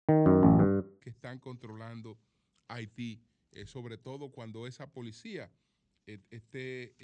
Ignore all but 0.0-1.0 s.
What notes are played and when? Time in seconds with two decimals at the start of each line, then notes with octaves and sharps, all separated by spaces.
0.09 D#3
0.26 F#2
0.43 A1
0.59 G2